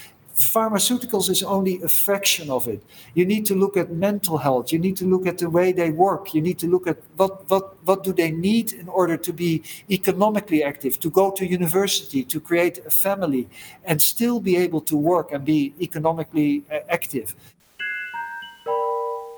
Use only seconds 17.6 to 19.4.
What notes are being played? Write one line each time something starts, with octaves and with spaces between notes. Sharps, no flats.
F#6 G#6 C7 E7 F#7
A#5 G6
F#7
A#4 D5 G5 B5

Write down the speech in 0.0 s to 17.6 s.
Pharmaceuticals is only a fraction of it. You need to look at mental health. You need to look at the way they work. You need to look at what, what, what do they need in order to be economically active, to go to university, to create a family, and still be able to work and be economically uh, active.